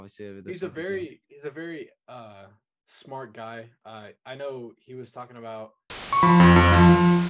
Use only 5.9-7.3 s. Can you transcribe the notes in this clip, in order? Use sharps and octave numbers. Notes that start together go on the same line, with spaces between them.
C#6
F3 B5
F2
F2
F3
F3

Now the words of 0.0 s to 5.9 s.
Obviously, he's a thing. very he's a very uh smart guy uh i know he was talking about